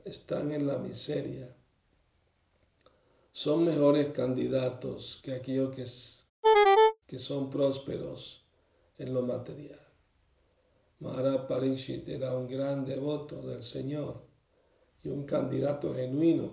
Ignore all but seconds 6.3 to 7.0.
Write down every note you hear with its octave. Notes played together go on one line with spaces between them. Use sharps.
A4
G#4
G4
A4